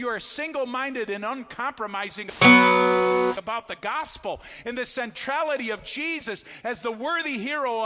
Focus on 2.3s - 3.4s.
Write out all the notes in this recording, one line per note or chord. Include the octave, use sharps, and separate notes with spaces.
F#3 B3